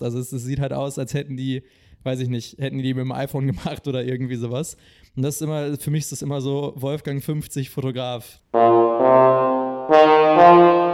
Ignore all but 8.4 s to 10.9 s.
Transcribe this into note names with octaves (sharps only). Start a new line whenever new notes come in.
A#2
C3
D#3
F3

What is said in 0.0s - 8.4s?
Also es, es sieht halt aus, als hätten die weiß ich nicht, hätten die mit dem iPhone gemacht oder irgendwie sowas. Und das ist immer, für mich ist das immer so Wolfgang 50 Fotograf.